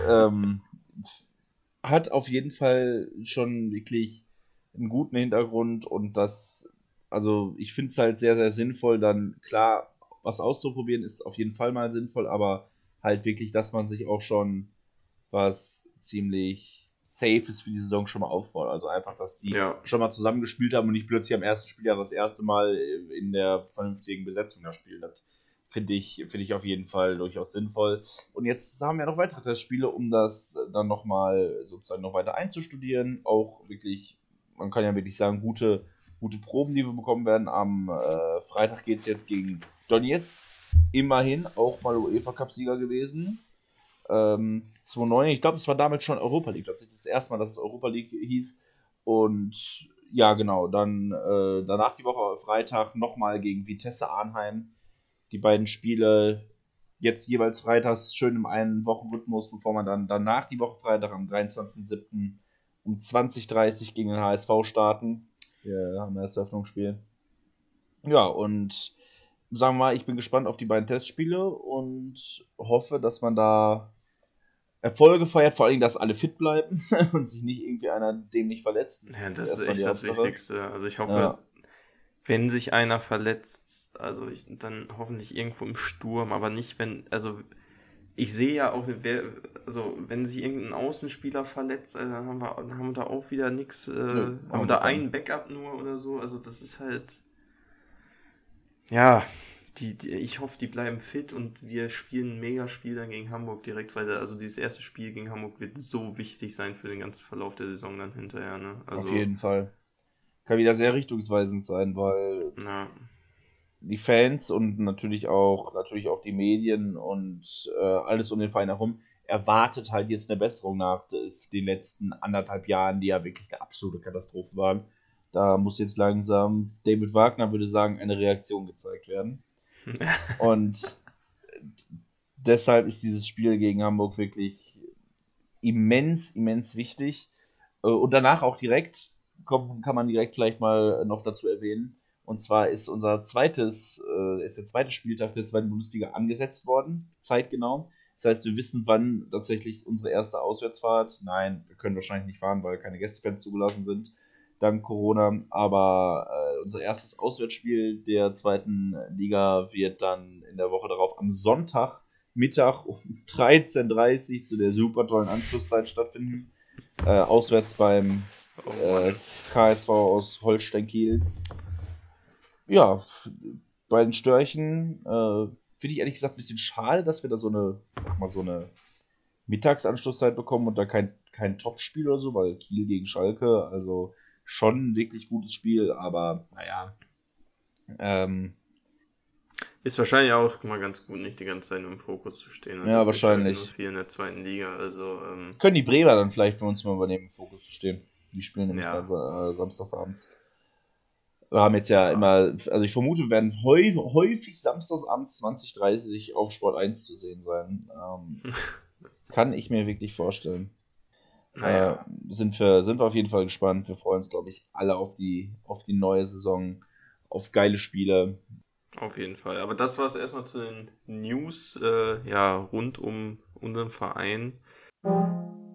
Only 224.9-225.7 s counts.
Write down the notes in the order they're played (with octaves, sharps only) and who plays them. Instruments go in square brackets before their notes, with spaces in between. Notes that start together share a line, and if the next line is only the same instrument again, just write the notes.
[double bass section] F3 G#3 [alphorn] G3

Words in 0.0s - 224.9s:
Ähm, hat auf jeden Fall schon wirklich einen guten Hintergrund und das, also ich finde es halt sehr, sehr sinnvoll, dann klar, was auszuprobieren ist auf jeden Fall mal sinnvoll, aber halt wirklich, dass man sich auch schon was ziemlich safe ist für die Saison schon mal aufbaut. Also einfach, dass die ja. schon mal zusammengespielt haben und nicht plötzlich am ersten Spieljahr das erste Mal in der vernünftigen Besetzung da spielen. Das finde ich, find ich auf jeden Fall durchaus sinnvoll. Und jetzt haben wir noch weitere Testspiele, um das dann nochmal sozusagen noch weiter einzustudieren. Auch wirklich, man kann ja wirklich sagen, gute, gute Proben, die wir bekommen werden. Am äh, Freitag geht es jetzt gegen Donetsk. Immerhin auch mal UEFA Cup-Sieger gewesen. Ähm, 2009, ich glaube, es war damals schon Europa League, tatsächlich das erste Mal, dass es Europa League hieß. Und ja, genau, dann äh, danach die Woche Freitag nochmal gegen Vitesse Arnheim. Die beiden Spiele jetzt jeweils freitags schön im einen Wochenrhythmus, bevor man dann danach die Woche Freitag am 23.07. um 20.30 gegen den HSV starten. Wir haben das Eröffnungsspiel. Ja, und sagen wir mal, ich bin gespannt auf die beiden Testspiele und hoffe, dass man da Erfolge feiert, vor allem, dass alle fit bleiben und sich nicht irgendwie einer dem nicht verletzt. Das ja, das ist, ist echt das Wichtigste. Also ich hoffe, ja. wenn sich einer verletzt, also ich, dann hoffentlich irgendwo im Sturm, aber nicht, wenn, also ich sehe ja auch, wer, also wenn sich irgendein Außenspieler verletzt, also dann haben wir, dann haben wir da auch wieder nichts, äh, Nö, haben wir da einen Backup nur oder so, also das ist halt, ja, die, die, ich hoffe, die bleiben fit und wir spielen ein Mega-Spiel dann gegen Hamburg direkt, weil da, also dieses erste Spiel gegen Hamburg wird so wichtig sein für den ganzen Verlauf der Saison dann hinterher. Ne? Also, Auf jeden Fall. Kann wieder sehr richtungsweisend sein, weil na. die Fans und natürlich auch, natürlich auch die Medien und äh, alles um den Verein herum erwartet halt jetzt eine Besserung nach den letzten anderthalb Jahren, die ja wirklich eine absolute Katastrophe waren. Da muss jetzt langsam, David Wagner würde sagen, eine Reaktion gezeigt werden. Und deshalb ist dieses Spiel gegen Hamburg wirklich immens, immens wichtig. Äh, und danach auch direkt, kann man direkt vielleicht mal noch dazu erwähnen. Und zwar ist unser zweites, äh, ist der zweite Spieltag der zweiten Bundesliga angesetzt worden, zeitgenau. Das heißt, wir wissen, wann tatsächlich unsere erste Auswärtsfahrt. Nein, wir können wahrscheinlich nicht fahren, weil keine Gästefans zugelassen sind dank Corona. Aber äh, unser erstes Auswärtsspiel der zweiten Liga wird dann in der Woche darauf am Sonntag Mittag um 13.30 Uhr zu der super tollen Anschlusszeit stattfinden. Äh, auswärts beim äh, KSV aus Holstein-Kiel. Ja, bei den Störchen äh, finde ich ehrlich gesagt ein bisschen schade, dass wir da so eine, sag mal, so eine Mittagsanschlusszeit bekommen und da kein, kein Topspiel oder so, weil Kiel gegen Schalke, also schon ein wirklich gutes Spiel, aber naja. Ähm, ist wahrscheinlich auch mal ganz gut, nicht die ganze Zeit im Fokus zu stehen. Also ja, wahrscheinlich. Nur viel in der zweiten Liga, also. Ähm, Können die Bremer dann vielleicht für uns mal übernehmen, im Fokus zu stehen? Die spielen nämlich ja. dann, äh, samstagsabends. Wir haben jetzt ja, ja, immer, also ich vermute, wir werden häufig, häufig samstagsabends 2030 auf Sport 1 zu sehen sein. Ähm, kann ich mir wirklich vorstellen. Naja. Äh, sind, wir, sind wir auf jeden Fall gespannt. Wir freuen uns, glaube ich, alle auf die, auf die neue Saison, auf geile Spiele. Auf jeden Fall. Aber das war es erstmal zu den News äh, ja, rund um unseren Verein.